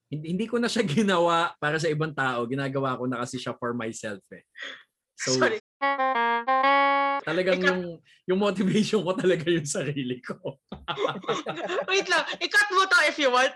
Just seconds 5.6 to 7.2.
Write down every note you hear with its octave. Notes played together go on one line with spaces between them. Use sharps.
C#4
C4
A#3
C4
C#4